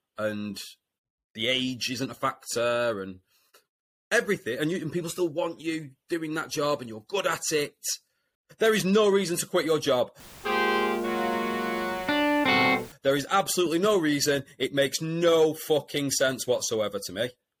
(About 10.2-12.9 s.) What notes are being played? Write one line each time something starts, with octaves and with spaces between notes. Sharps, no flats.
G#3 A#3 F4 G4 G#4 C5
F#3 F#4
D4
B2 G3 C4 F#4 A4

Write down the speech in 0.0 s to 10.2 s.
and the age isn't a factor and everything, and, you, and people still want you doing that job and you're good at it, there is no reason to quit your job.